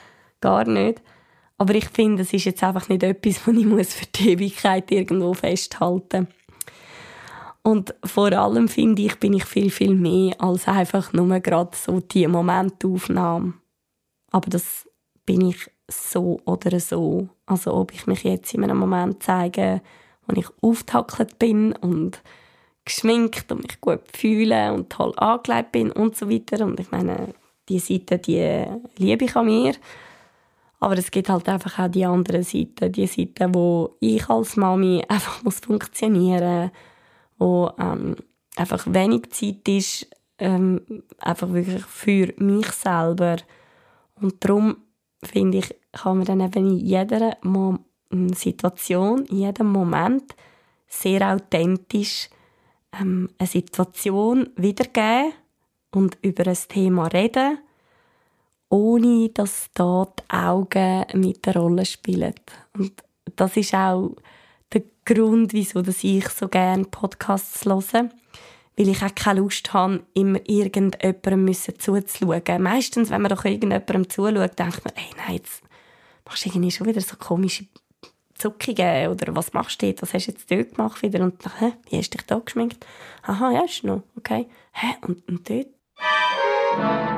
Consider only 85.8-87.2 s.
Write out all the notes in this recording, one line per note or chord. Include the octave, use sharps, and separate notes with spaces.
D#5 A5 B5 D6 G6
G#4 A#4 C5 C#5
C#2 E3 A3 A#3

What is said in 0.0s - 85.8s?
Gar nicht. Aber ich finde, es ist jetzt einfach nicht etwas, was ich muss für die Ewigkeit irgendwo festhalten Und vor allem finde ich, bin ich viel, viel mehr als einfach nur gerade so die Momentaufnahme. Aber das bin ich so oder so. Also ob ich mich jetzt in einem Moment zeige, wo ich auftackelt bin und geschminkt und mich gut fühle und toll angelegt bin und so weiter. Und ich meine, die Seite, die liebe ich an mir. Aber es gibt halt einfach auch die andere Seite, die Seite, wo ich als Mami einfach muss funktionieren, wo ähm, einfach wenig Zeit ist, ähm, einfach wirklich für mich selber. Und darum finde ich, kann man dann eben in jeder Mo Situation, in jedem Moment sehr authentisch ähm, eine Situation wiedergeben und über ein Thema reden ohne dass da die Augen mit der Rolle spielen. Und das ist auch der Grund, wieso ich so gerne Podcasts höre. Weil ich auch keine Lust habe, immer irgendjemandem zuzuschauen. Meistens, wenn man doch irgendjemandem zuschaut, denkt man, hey, nein, jetzt machst du irgendwie schon wieder so komische Zuckungen oder was machst du jetzt, was hast du jetzt dort gemacht wieder und dann, hä, wie hast du dich da geschminkt? Aha, ja, ist noch, okay. Hä, und, und dort?